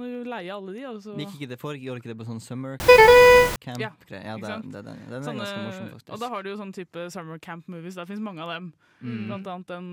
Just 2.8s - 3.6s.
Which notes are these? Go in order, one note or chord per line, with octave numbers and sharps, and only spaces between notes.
B4
A4
B4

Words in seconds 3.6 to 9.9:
camp? Ja, ja det, sant? det, den, er Sånne- ganske morsom, faktisk. Og da har du jo sånn type summer camp movies. Der fins mange av dem. Mm. Blant annet den,